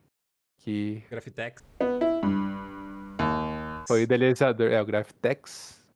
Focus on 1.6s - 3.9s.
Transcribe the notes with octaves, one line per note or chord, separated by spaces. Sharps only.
B3
E4
G2
D#2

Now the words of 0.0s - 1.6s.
que Grafitex.